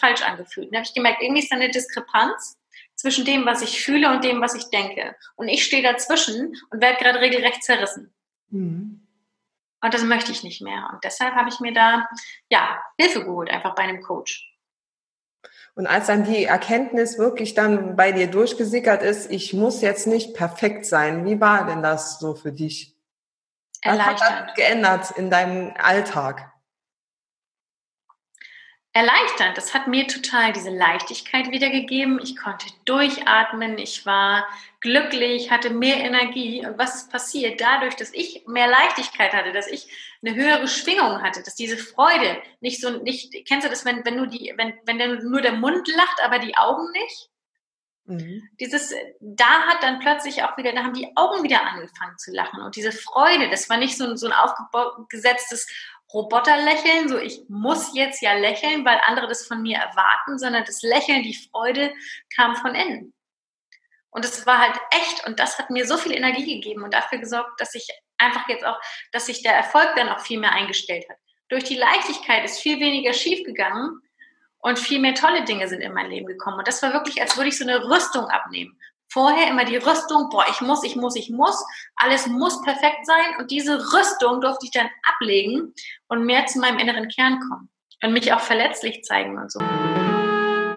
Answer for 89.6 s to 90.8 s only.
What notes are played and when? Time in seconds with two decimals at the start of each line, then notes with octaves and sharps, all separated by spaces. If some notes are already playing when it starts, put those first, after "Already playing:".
Already playing: E3 F#3 G#3 A4
89.73 D#3
89.85 E3
89.96 F#3
90.07 A3 G#4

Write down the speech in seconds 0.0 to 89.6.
falsch angefühlt. Und da habe ich gemerkt, irgendwie ist da eine Diskrepanz zwischen dem, was ich fühle und dem, was ich denke. Und ich stehe dazwischen und werde gerade regelrecht zerrissen. Mhm. Und das möchte ich nicht mehr. Und deshalb habe ich mir da ja Hilfe geholt, einfach bei einem Coach. Und als dann die Erkenntnis wirklich dann bei dir durchgesickert ist, ich muss jetzt nicht perfekt sein, wie war denn das so für dich? Was hat das geändert in deinem Alltag? erleichternd. Das hat mir total diese Leichtigkeit wiedergegeben. Ich konnte durchatmen, ich war glücklich, hatte mehr Energie. Und was ist passiert? Dadurch, dass ich mehr Leichtigkeit hatte, dass ich eine höhere Schwingung hatte, dass diese Freude nicht so, nicht, kennst du das, wenn, wenn nur die, wenn, wenn nur der Mund lacht, aber die Augen nicht? Mhm. Dieses, da hat dann plötzlich auch wieder, da haben die Augen wieder angefangen zu lachen und diese Freude, das war nicht so so ein aufgesetztes Roboterlächeln, so ich muss jetzt ja lächeln, weil andere das von mir erwarten, sondern das Lächeln, die Freude kam von innen. Und es war halt echt und das hat mir so viel Energie gegeben und dafür gesorgt, dass ich einfach jetzt auch, dass sich der Erfolg dann auch viel mehr eingestellt hat. Durch die Leichtigkeit ist viel weniger schief gegangen und viel mehr tolle Dinge sind in mein Leben gekommen. Und das war wirklich, als würde ich so eine Rüstung abnehmen. Vorher immer die Rüstung, boah, ich muss, ich muss, ich muss, alles muss perfekt sein und diese Rüstung durfte ich dann ablegen und mehr zu meinem inneren Kern kommen und mich auch verletzlich zeigen und so.